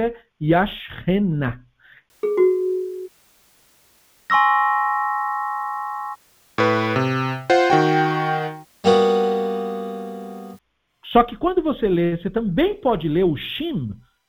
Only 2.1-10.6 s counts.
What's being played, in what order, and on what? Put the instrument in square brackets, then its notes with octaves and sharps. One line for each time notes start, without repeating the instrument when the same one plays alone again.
[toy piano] G#4
F#4
[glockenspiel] G#5 C6 C#6 E6 A#6
[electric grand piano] A2 B4
C3
F4 C5 F#5
D#3 F#4 G5
[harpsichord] G3 A#3 B3 F#4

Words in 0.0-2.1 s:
é Yashena.